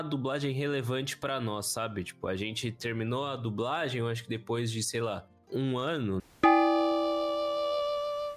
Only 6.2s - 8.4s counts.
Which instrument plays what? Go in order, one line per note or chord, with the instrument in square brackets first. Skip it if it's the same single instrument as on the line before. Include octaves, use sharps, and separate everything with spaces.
[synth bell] E4 [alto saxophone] D5 [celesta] G5 G#5 D#6